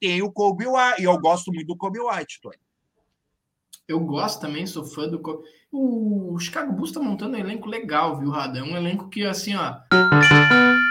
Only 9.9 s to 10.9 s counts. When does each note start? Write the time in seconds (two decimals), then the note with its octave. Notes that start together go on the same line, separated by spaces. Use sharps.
9.92 F#3 F6
10.12 D3
10.21 A6 D7 F#7
10.31 D3
10.50 B3 F6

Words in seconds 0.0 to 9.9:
Tem o Kobe White. E eu gosto muito do Kobe White, Tony. Eu gosto também, sou fã do Kobe. O Chicago Bulls tá montando um elenco legal, viu, Rada? É um elenco que, assim, ó.